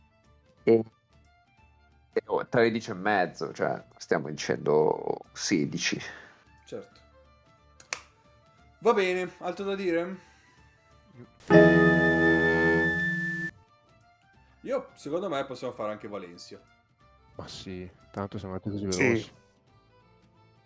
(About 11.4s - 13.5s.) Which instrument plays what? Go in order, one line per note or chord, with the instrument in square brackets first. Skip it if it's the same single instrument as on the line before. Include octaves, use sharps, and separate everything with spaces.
[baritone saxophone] E2 [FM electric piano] D#3 F3 E4 [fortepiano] G#4 D#5 [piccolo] A6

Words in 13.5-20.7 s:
Io, secondo me, possiamo fare anche Valencia. Ma sì, tanto siamo andati così Sì. veloci.